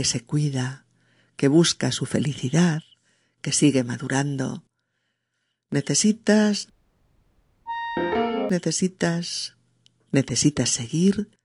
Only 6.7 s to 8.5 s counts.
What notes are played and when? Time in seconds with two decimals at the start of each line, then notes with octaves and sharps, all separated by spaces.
7.68 A#5
7.97 F3
8.12 A#3 A4
8.31 G#3 C4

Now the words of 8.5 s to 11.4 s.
necesitas, necesitas seguir